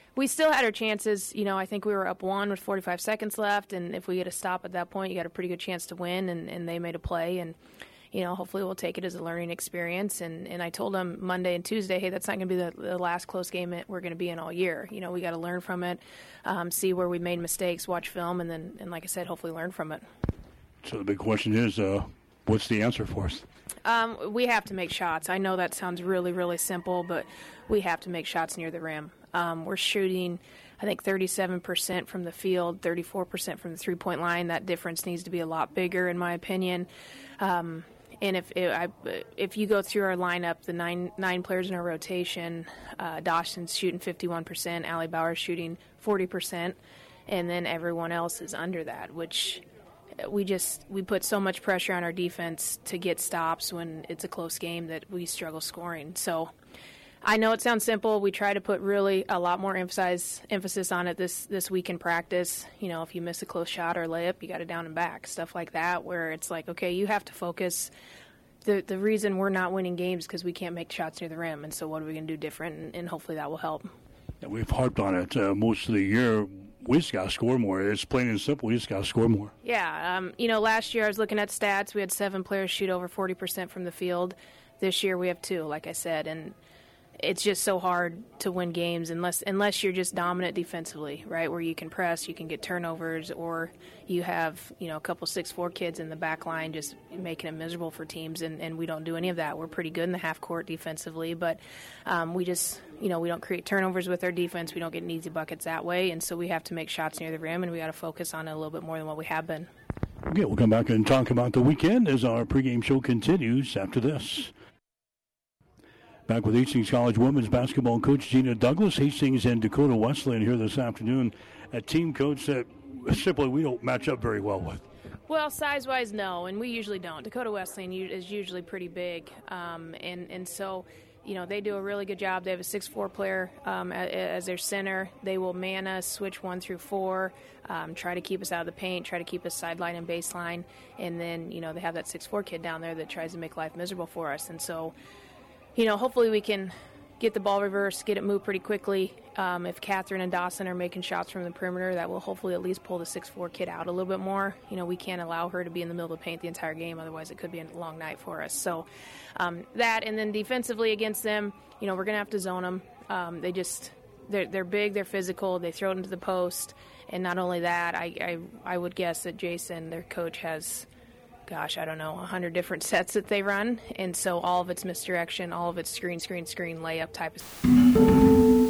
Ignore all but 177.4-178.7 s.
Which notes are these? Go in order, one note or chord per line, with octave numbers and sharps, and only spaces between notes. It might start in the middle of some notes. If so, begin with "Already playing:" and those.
B3
B3 A4
C4
B3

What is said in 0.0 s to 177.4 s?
we still had our chances. You know, I think we were up one with 45 seconds left, and if we get a stop at that point, you got a pretty good chance to win. And, and they made a play, and you know, hopefully we'll take it as a learning experience. And, and I told them Monday and Tuesday, hey, that's not going to be the, the, last close game that we're going to be in all year. You know, we got to learn from it, um, see where we made mistakes, watch film, and then, and like I said, hopefully learn from it. So the big question is, uh, what's the answer for us? Um, we have to make shots. I know that sounds really, really simple, but we have to make shots near the rim. Um, we're shooting, I think, 37% from the field, 34% from the three point line. That difference needs to be a lot bigger, in my opinion. Um, and if if, you go through our lineup, the nine nine players in our rotation, uh, Dawson's shooting 51%, Allie Bauer shooting 40%, and then everyone else is under that, which we just we put so much pressure on our defense to get stops when it's a close game that we struggle scoring. So I know it sounds simple. We try to put really a lot more emphasis emphasis on it this this week in practice. You know, if you miss a close shot or layup, you got to down and back stuff like that. Where it's like, okay, you have to focus. The the reason we're not winning games because we can't make shots near the rim, and so what are we going to do different? And, and, hopefully that will help. we've harped on it uh, most of the year we just got to score more. It's plain and simple. We just got to score more. Yeah. Um, you know, last year I was looking at stats. We had seven players shoot over 40% from the field. This year we have two, like I said. And it's just so hard to win games unless unless you're just dominant defensively, right? Where you can press, you can get turnovers, or you have you know a couple six four kids in the back line just making it miserable for teams, and, and we don't do any of that. We're pretty good in the half court defensively, but um, we just you know we don't create turnovers with our defense. We don't get easy buckets that way, and so we have to make shots near the rim, and we got to focus on it a little bit more than what we have been. Okay, we'll come back and talk about the weekend as our pregame show continues after this. Back with Hastings College women's basketball coach Gina Douglas, Hastings and Dakota Wesleyan here this afternoon. A team coach that simply we don't match up very well with. Well, size wise, no, and we usually don't. Dakota Wesleyan is usually pretty big, um, and and so you know they do a really good job. They have a six-four player um, as their center. They will man us, switch one through four, um, try to keep us out of the paint, try to keep us sideline and baseline, and then you know they have that six-four kid down there that tries to make life miserable for us, and so you know, hopefully we can get the ball reversed, get it moved pretty quickly. Um, if Catherine and Dawson are making shots from the perimeter, that will hopefully at least pull the six-four kid out a little bit more. You know, we can't allow her to be in the middle of the paint the entire game, otherwise it could be a long night for us. So um, that, and then defensively against them, you know, we're going to have to zone them. Um, they just they're they're big, they're physical, they throw it into the post, and not only that, I I, I would guess that Jason, their coach, has gosh, I don't know, 100 different sets that they run. And so all of it's misdirection, all of it's screen, screen, screen layup type of